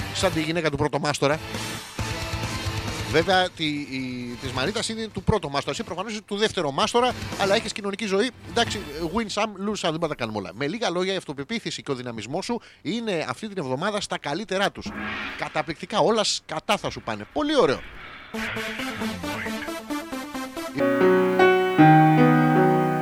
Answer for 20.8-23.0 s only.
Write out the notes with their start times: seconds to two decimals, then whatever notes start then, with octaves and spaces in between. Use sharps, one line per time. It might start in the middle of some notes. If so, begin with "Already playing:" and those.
Already playing: B2 C#4
21.01 F#3
21.39 F#4
21.78 D#3
22.17 B3
22.55 F#3